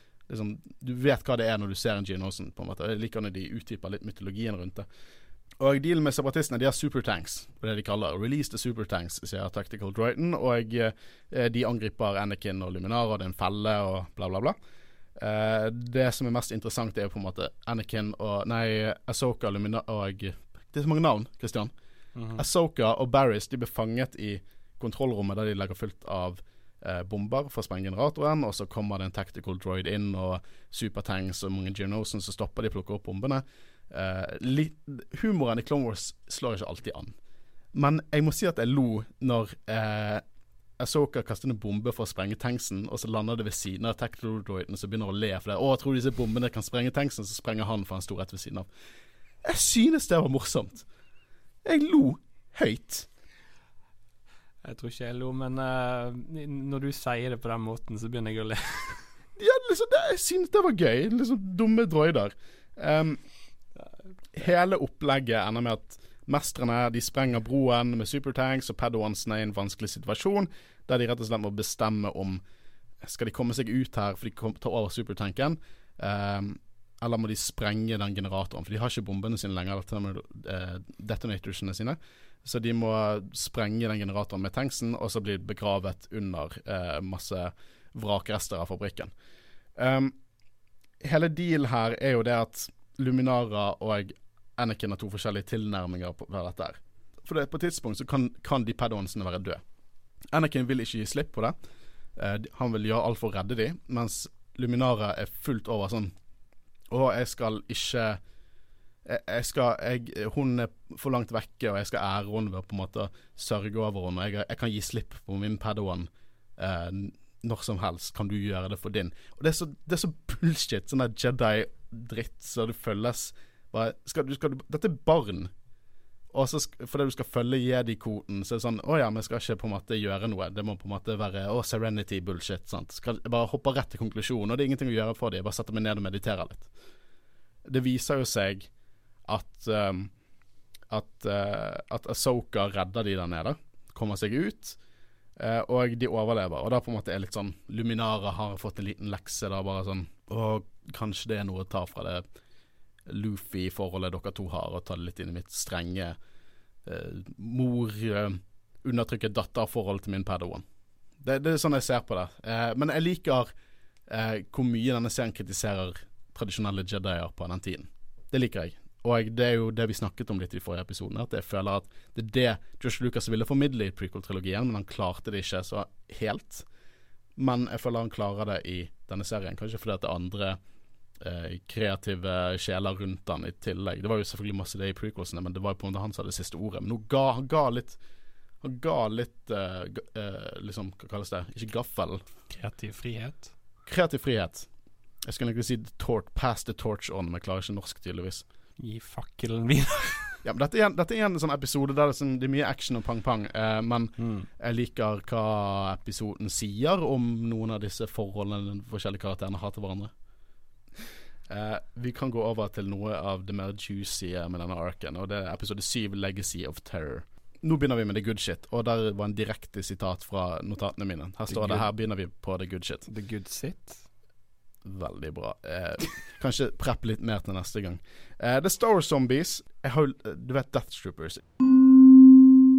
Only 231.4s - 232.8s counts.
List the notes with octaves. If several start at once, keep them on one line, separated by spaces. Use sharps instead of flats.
C4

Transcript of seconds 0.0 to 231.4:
liksom, du vet hva det er når du ser en Gene på en måte Jeg liker når de utdyper litt mytologien rundt det. Og dealen med separatistene, de har supertanks, det de kaller Release the supertanks, sier Tactical Droyton. Og eh, de angriper Anakin og Luminara, det er en felle og bla, bla, bla. Eh, det som er mest interessant, er jo på en måte Anakin og Nei, Asoka, Lumina og Det er så mange navn, Christian. Mm -hmm. Asoka og Barris de blir fanget i kontrollrommet der de legger fullt av eh, bomber sprenge generatoren, og så kommer det en tactical droid inn og supertanks og mange Geonosen, så stopper de plukker opp bombene. Eh, humoren i Clone Wars slår ikke alltid an, men jeg må si at jeg lo når eh, Asoka kaster en bombe for å sprenge tanksen, og så lander det ved siden av tactical droiden som begynner å le for det. 'Å, tror disse bombene kan sprenge tanksen', så sprenger han for en stor rett ved siden av. Jeg synes det var morsomt. Jeg lo høyt. Jeg tror ikke jeg lo, men uh, når du sier det på den måten, så begynner jeg å le. ja, liksom, det, jeg synes det var gøy. Liksom dumme droider. Um, hele opplegget ender med at mestrene de sprenger broen med supertanks, og pedoansene er i en vanskelig situasjon, der de rett og slett må bestemme om skal de komme seg ut her for de tar over supertanken, um, eller må de sprenge den generatoren? For de har ikke bombene sine lenger, eller uh, detonatorsene sine. Så de må sprenge den generatoren med tanksen, og så blir begravet under eh, masse vrakrester av fabrikken. Um, hele deal her er jo det at Luminara og Anakin har to forskjellige tilnærminger på dette. er. For det, på et tidspunkt så kan, kan de padawansene være døde. Anakin vil ikke gi slipp på det. Eh, han vil gjøre alt for å redde dem, mens Luminara er fullt over sånn Å, jeg skal ikke jeg skal, jeg, Hun er for langt vekke, og jeg skal ære henne ved å på en måte sørge over henne. Jeg, jeg kan gi slipp på min Padawan eh, når som helst. Kan du gjøre det for din? Og Det er så, det er så bullshit, sånn der Jedi-dritt, så det føles bare, skal, skal, Dette er barn. Og så fordi du skal følge jedi-koden, så er det sånn Å ja, vi skal ikke på en måte gjøre noe. Det må på en måte være Å, serenity-bullshit. sant Skal jeg bare hoppe rett til konklusjonen, og det er ingenting å gjøre for dem. Jeg bare setter meg ned og mediterer litt. Det viser jo seg at um, at, uh, at Asoka redder de der nede, kommer seg ut, uh, og de overlever. Og da på en måte er litt sånn Luminara har fått en liten lekse, da, bare sånn Å, kanskje det er noe å ta fra det Luffy-forholdet dere to har, og ta det litt inn i mitt strenge eh, mor-undertrykket undertrykker datter-forhold til min Padawan. Det, det, er sånn jeg ser på det. men jeg liker hvor mye denne serien kritiserer tradisjonelle Jedier på den tiden. Det liker jeg. og det er jo det vi snakket om litt i forrige episode, at jeg føler at det er det Josh Lucas ville formidle i prequel-trilogien, men han klarte det ikke så helt. Men jeg føler han klarer det i denne serien, kanskje fordi at det andre eh, kreative sjeler rundt han i tillegg. Det var jo selvfølgelig masse det i prequelsene, men det var jo på en måte han som hadde det siste ordet. Men ga, han ga litt Han ga litt uh, uh, liksom, hva kalles det, ikke gaffel. Kreativ frihet? Kreativ frihet. Jeg skulle egentlig si tort, pass the torch on, men jeg klarer ikke norsk, tydeligvis. Gi fakkelen videre. ja, men dette er, dette er en sånn episode der det er, sånn, det er mye action og pang-pang, eh, men mm. jeg liker hva episoden sier om noen av disse forholdene de forskjellige karakterene har til hverandre. Uh, vi kan gå over til noe av det mer juicy med denne arken, og det er episode 7, 'Legacy of Terror'. Nå begynner vi med the good shit, og der var en direkte sitat fra notatene mine. Her står det 'Her begynner vi på the good shit'. The good sit? Veldig bra. Eh, kanskje preppe litt mer til neste gang. Eh, The Star Wars Zombies har, Du vet Death Troopers.